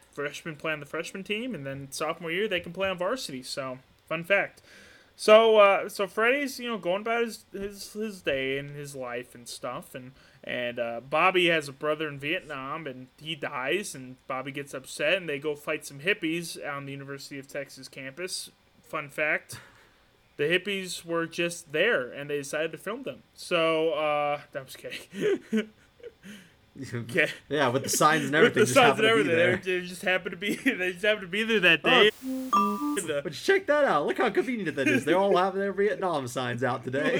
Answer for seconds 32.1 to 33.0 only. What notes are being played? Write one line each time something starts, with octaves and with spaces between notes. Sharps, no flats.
C4
G#3 B5 D6
D4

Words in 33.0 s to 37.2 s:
and the, but check that out. Look how convenient that is. They all have their Vietnam signs out today.